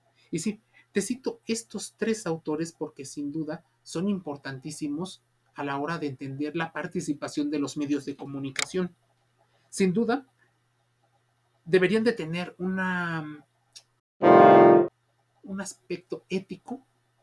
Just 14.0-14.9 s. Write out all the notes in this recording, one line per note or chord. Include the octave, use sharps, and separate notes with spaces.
A2 C3 D#3 F3 G3 F4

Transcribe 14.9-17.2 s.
un aspecto ético,